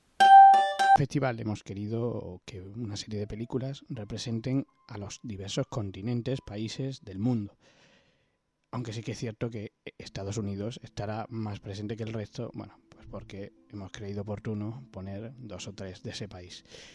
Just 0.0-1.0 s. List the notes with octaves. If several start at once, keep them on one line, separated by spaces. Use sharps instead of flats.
G5
D5
G5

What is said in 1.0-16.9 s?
festival hemos querido que una serie de películas representen a los diversos continentes, países del mundo. Aunque sí que es cierto que Estados Unidos estará más presente que el resto, bueno, pues porque hemos creído oportuno poner dos o tres de ese país.